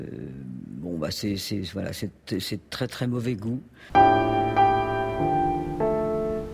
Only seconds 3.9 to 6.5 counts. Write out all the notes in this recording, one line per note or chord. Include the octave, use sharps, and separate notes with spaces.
A#1 A2 F3 G4 G5
G4 G5
D#2 D3 F3
A3 A4